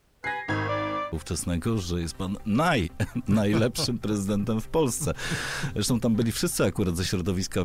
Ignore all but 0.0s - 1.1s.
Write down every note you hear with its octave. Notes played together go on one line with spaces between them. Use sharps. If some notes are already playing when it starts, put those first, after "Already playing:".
B4 G#5 A#6 C7
G#1 D#3 A3 D#4 G#6
D5 D6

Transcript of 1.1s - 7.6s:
ówczesnego, że jest pan naj, najlepszym prezydentem w Polsce. Zresztą tam byli wszyscy akurat ze środowiska